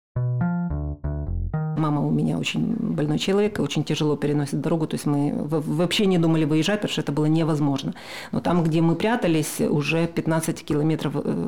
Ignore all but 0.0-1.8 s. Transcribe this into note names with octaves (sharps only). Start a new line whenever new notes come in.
B2
F3
D2
D2
F1
D#3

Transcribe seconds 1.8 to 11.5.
мама у меня очень больной человек, очень тяжело переносит дорогу. То есть мы вообще не думали выезжать, потому что это было невозможно. Но там, где мы прятались, уже 15 километров э,